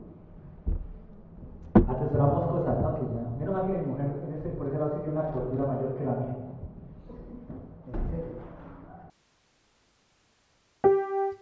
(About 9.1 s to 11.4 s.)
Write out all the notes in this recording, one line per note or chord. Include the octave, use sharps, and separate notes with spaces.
G4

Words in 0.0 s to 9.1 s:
Atesoramos cosas, ¿no? Que ya. Menos mal que mi mujer en ese, por ese lado tiene una cultura mayor que la mía. ¿En serio?